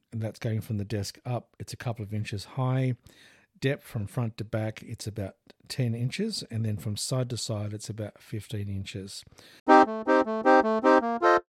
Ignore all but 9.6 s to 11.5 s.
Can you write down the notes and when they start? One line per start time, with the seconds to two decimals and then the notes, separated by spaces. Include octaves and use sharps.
9.68 C4 D#4 G4 C5
9.86 A3
10.07 C4 D#4 G4 C5
10.26 A3
10.45 C4 D#4 G4 C5
10.63 A3
10.83 C4 D#4 G4 C5
11.01 A#3
11.22 F4 A4 C5 D#5